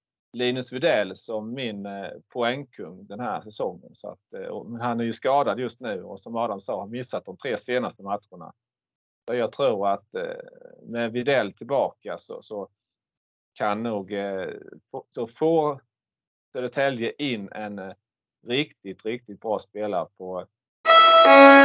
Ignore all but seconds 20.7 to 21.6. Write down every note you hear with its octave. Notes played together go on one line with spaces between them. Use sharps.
E5
C#4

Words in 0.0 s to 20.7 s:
Linus Widell som min poängkung den här säsongen. Så att, han är ju skadad just nu och som Adam sa har missat de tre senaste matcherna. Så jag tror att med Widell tillbaka så, så kan nog så får Södertälje in en eh, riktigt, riktigt bra spelare på